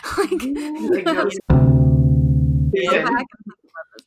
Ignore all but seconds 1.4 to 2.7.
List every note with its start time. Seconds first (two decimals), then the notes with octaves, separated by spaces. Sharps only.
1.50 D2 C3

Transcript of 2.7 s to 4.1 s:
go back